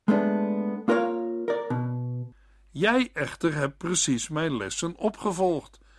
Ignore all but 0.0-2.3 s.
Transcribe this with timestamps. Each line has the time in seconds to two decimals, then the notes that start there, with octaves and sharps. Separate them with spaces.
0.08 G#3 A3 B3 D4
0.88 A#3 F4 A#4 C5 C#5 F5
1.48 A#4 D5
1.70 B2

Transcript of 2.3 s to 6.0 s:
Jij echter hebt precies mijn lessen opgevolgd,